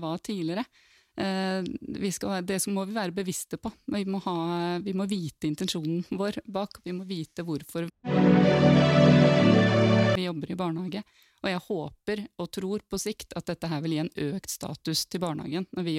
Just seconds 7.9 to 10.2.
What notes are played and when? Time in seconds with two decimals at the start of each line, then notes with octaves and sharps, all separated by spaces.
8.03 E2 D3 F#3 B3
8.38 D5
8.70 E5
9.03 E5
9.37 A2 F#3 A3 D5